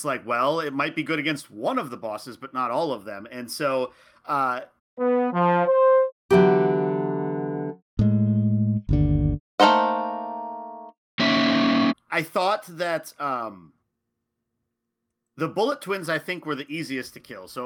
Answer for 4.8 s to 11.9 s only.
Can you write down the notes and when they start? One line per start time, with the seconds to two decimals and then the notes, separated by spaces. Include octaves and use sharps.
4.99 B3
5.33 F3
5.66 C5
6.30 D3 E3 F#3 B3 G4
7.99 A2 G#3
8.89 G1 D#2 D3
9.60 A3 A#3 D#4 C5 F#5
11.20 A#3 C#4 D#4 C#5 E5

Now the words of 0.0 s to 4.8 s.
like, well, it might be good against one of the bosses, but not all of them. And so, uh,